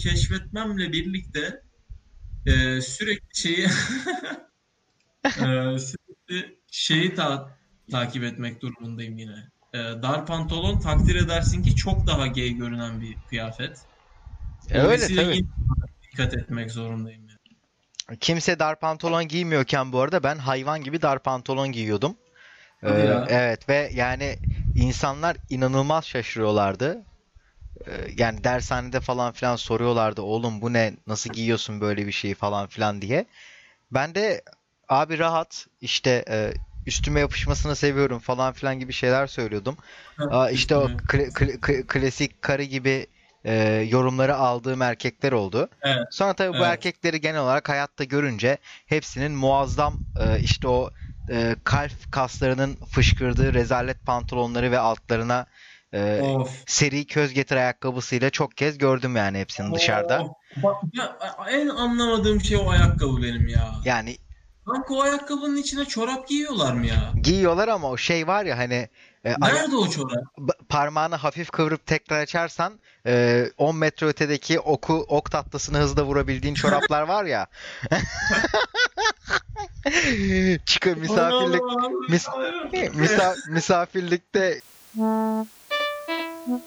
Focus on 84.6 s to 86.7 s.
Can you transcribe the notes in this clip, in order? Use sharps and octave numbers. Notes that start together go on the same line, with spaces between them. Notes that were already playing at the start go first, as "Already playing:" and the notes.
A3
D5
E4
B3